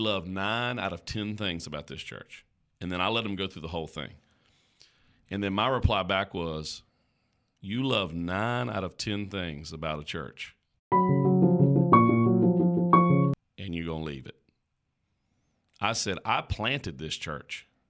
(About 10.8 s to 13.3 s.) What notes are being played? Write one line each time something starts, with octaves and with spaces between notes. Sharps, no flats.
F#3 B5
C#3
F#3
F3
C#3
F3
A#2 C#6
A#2
F#3
F3
F3
F3
F3 C#6
C#3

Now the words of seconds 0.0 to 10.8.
love nine out of ten things about this church, and then I let them go through the whole thing, and then my reply back was, you love nine out of ten things about a church,